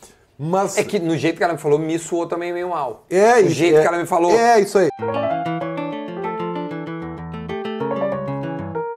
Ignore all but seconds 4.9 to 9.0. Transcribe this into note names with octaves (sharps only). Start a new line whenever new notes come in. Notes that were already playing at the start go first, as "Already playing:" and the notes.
Already playing: G5
A2 A#4
C#5
C#4 D5
E5
E3 F5
E3
E3 C#5
D4
A3
F3
G4
A3 A4
F3
D4
E3
E3
E2
E2
A3
A3 G4
A3
C#3 A#4
C#5
G3
D5
C#2 C#5
C#3
E3
G2
A#4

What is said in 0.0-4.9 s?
Mas É que no jeito que ela me falou, me soou também meio mal. É, o isso, jeito é. que ela me falou. É, isso aí.